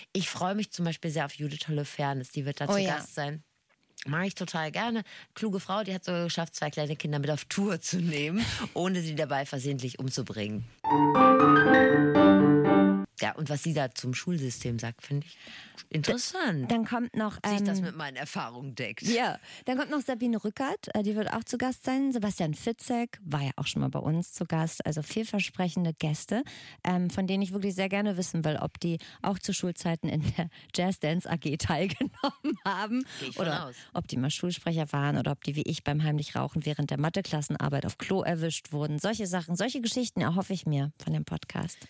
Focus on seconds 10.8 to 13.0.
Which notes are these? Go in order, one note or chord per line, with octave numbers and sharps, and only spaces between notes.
A5
D3 A#5
A3 C4 D6
D3 D#6
G6
A3 C4
A#6
D3
G3 D4
D3
G3 D4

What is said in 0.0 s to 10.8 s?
Ich freue mich zum Beispiel sehr auf Judith Holofernes, die wird da Oh zu ja. Gast sein. Mag ich total gerne. Kluge Frau, die hat sogar geschafft, zwei kleine Kinder mit auf Tour zu nehmen, ohne sie dabei versehentlich umzubringen.